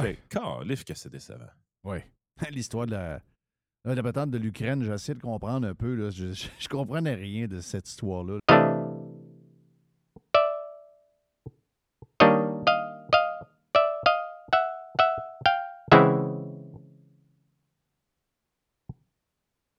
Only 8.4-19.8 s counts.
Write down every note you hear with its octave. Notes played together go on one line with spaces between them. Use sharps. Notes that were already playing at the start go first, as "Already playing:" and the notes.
C3 E3 A3 D4 D#5 F5
D5 E5
D#3 G3 A#3 D4 C#5 D#5
D#5 F5
D#5 F5
D5 E5
D#5 F5
E5 F#5
E5 F#5
F5 G5
C#3 E3 G#3 C4 E4 E5 F#5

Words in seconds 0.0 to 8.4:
Fait, calif que c'est décevant. Oui. L'histoire de la, de la patente de l'Ukraine, j'essaie de comprendre un peu. Là. Je, je comprenais rien de cette histoire-là.